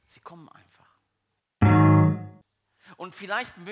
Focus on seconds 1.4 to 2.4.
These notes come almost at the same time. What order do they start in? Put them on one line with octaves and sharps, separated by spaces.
G#2 F#3 D#3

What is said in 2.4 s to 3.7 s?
Und vielleicht